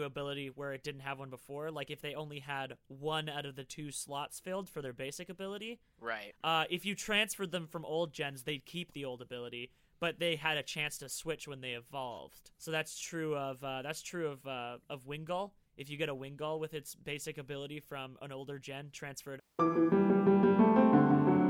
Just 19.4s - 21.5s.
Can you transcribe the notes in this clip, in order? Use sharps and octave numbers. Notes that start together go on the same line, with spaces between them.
E3 D6
E3
G3
G3
G3
G3
A3
C4
D3
D3
F#3